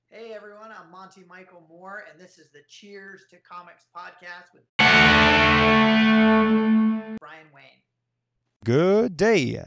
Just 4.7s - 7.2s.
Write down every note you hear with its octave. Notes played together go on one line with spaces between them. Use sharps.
A3 F#5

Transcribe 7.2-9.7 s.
Brian Wayne. Good day.